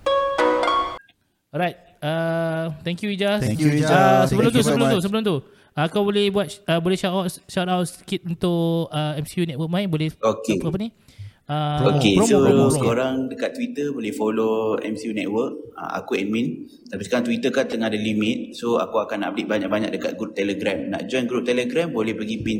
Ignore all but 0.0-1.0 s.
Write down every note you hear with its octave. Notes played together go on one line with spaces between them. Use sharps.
C#5
F#3 B3 D#4
F5 C#6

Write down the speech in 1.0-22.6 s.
Alright uh, Thank you Ijaz Thank you, Ijaz. uh, Thank Sebelum you tu so Sebelum tu much. Sebelum tu uh, Kau boleh buat uh, Boleh shout out Shout out sikit untuk uh, MCU Network Mai Boleh Okey. Apa, apa ni uh, Okay, promo, so promo, promo. korang dekat Twitter boleh follow MCU Network. Uh, aku admin. Tapi sekarang Twitter kan tengah ada limit. So aku akan update banyak-banyak dekat group Telegram. Nak join group Telegram boleh pergi pin